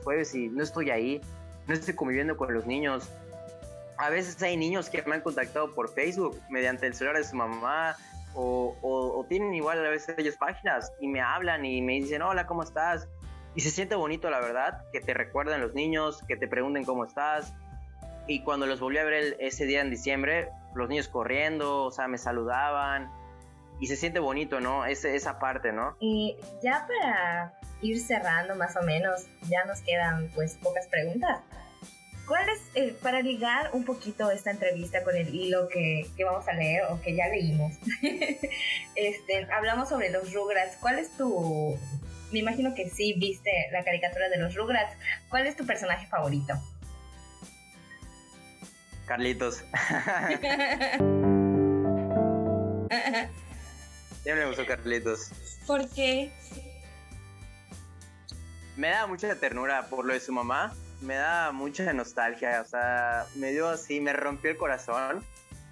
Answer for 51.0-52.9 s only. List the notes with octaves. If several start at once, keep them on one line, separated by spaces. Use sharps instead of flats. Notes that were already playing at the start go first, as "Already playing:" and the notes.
Already playing: G2 D3 G3 D5
G2
D3 G3
G2 E5
E5
E3 A3 F5
G2 E5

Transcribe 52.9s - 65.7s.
ya me gustó Carlitos. ¿Por qué? Me da mucha ternura por lo de su mamá. Me da mucha nostalgia. O sea, me dio así, me rompió el corazón.